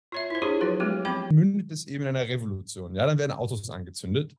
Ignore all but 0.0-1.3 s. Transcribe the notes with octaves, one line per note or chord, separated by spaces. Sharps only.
F4 C#5 E5
E4 C5
D4 E4 F4 G4 G#4 C#5
F3 F#3 F#4 B4
G#3 A3 B3 F#4 G4
F3 B3 C4 G5 B5 D6